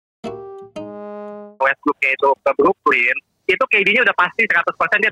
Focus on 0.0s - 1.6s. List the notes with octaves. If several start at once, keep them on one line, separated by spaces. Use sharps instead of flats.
A#3 E4 F#4 G4
G#3 D#4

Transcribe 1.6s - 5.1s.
Westbrooknya itu ke Brooklyn, itu KD-nya udah pasti 100% dia